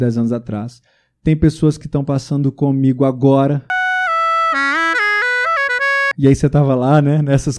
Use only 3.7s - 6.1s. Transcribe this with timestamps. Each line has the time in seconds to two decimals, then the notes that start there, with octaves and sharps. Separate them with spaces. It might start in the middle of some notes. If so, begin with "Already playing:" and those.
Already playing: F#5
4.07 E5
4.54 C#4
4.76 E4
4.94 B4
4.99 G#4
5.22 B4
5.45 E5
5.57 C#5
5.69 B4
5.80 C#5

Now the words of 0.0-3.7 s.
10 anos atrás. Tem pessoas que estão passando comigo agora,